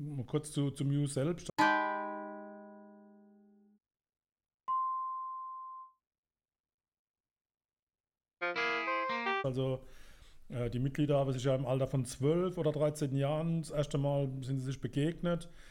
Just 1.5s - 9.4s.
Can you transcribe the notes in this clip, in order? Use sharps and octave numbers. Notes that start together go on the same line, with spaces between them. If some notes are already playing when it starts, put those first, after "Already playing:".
G#3 D#4 G4 B5 G6
C6
F3
A#3 E4 G#4
C5
A#3
G4